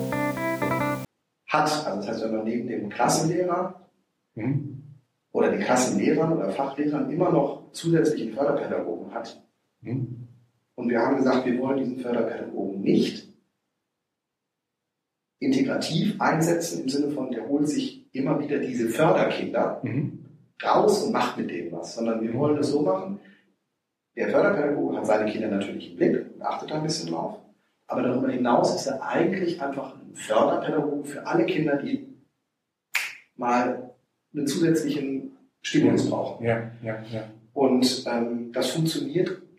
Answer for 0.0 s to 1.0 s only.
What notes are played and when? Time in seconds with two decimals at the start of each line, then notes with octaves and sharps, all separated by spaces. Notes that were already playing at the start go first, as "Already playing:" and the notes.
Already playing: C3 G3 A#3
0.12 D4
0.37 E4
0.62 C3 G3 A#3 D4
0.71 E4
0.80 D4